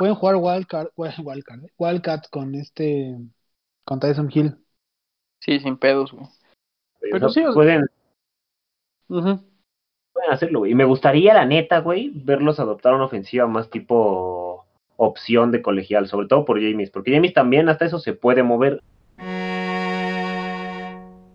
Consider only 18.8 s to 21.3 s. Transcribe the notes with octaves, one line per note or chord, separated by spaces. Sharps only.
F#3 F#4 A#4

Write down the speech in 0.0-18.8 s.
pueden jugar Wildcat, Wildcat, ¿eh? Wildcat con este. con Tyson Hill. Sí, sin pedos, güey. Pero o sea, sí, o sea- pueden, pueden hacerlo, güey. Y me gustaría, la neta, güey, verlos adoptar una ofensiva más tipo opción de colegial, sobre todo por James, porque James también hasta eso se puede mover,